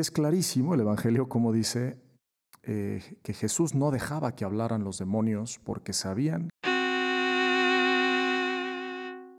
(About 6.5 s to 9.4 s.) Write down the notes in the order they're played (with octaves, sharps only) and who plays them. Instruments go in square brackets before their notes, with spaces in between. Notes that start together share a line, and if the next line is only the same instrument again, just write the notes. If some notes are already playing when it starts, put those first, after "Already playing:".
[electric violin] C4 F#4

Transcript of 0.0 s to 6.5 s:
es clarísimo el Evangelio como dice eh, que Jesús no dejaba que hablaran los demonios porque sabían